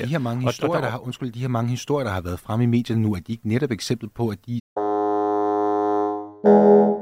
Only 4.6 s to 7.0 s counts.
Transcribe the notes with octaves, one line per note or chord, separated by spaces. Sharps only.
G#2
E2 G#3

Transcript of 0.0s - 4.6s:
Men de her mange historier, og, og der, der har, undskyld, de her mange historier, der har været fremme i medierne nu, er de ikke netop eksempel på, at de